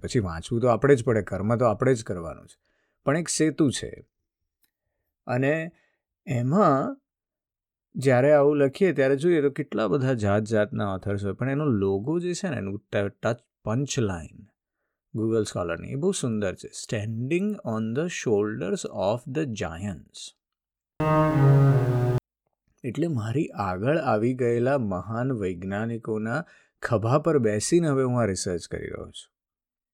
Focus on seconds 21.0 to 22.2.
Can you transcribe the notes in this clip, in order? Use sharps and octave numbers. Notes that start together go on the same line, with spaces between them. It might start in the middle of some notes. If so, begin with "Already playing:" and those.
Already playing: D#3
C#3
B2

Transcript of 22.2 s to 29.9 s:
એટલે મારી આગળ આવી ગયેલા મહાન વૈજ્ઞાનિકોના ખભા પર બેસીને હવે હું આ રિસર્ચ કરી રહ્યો છું.